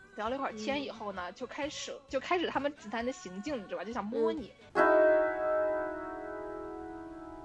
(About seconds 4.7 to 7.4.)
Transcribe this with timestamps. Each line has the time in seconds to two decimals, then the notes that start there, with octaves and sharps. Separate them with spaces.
4.75 D#4 E4 F#4 G#4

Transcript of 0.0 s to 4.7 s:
聊了一会儿天以后呢，就开始就开始他们直男的行径，你知道吧？就想摸你。